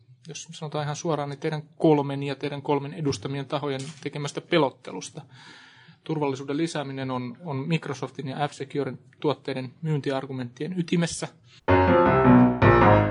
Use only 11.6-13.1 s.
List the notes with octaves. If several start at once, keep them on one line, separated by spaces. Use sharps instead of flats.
F#2 F#3
F2 F3
C2 C3
B1 B2
A#1 A#2
G#1 G#2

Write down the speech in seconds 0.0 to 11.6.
jos sanotaan ihan suoraan, niin teidän kolmen ja teidän kolmen edustamien tahojen tekemästä pelottelusta. Turvallisuuden lisääminen on, on Microsoftin ja F-Securen tuotteiden myyntiargumenttien ytimessä.